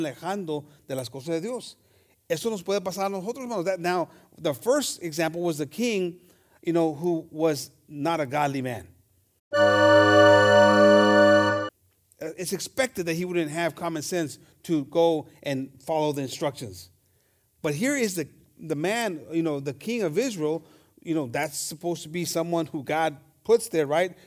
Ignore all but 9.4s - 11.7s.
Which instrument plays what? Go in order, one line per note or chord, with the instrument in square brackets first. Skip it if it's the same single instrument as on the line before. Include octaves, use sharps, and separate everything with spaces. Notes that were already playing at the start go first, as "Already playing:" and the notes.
[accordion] G#2 D5 F#6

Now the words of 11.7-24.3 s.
Uh, It's expected that he wouldn't have common sense to go and follow the instructions. But here is the, the man, you know, the king of Israel, you know, that's supposed to be someone who God puts there, right?